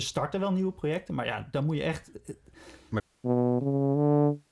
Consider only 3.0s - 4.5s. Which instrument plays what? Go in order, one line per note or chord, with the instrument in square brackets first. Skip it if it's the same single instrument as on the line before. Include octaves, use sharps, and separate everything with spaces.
[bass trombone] B2
C#3
D3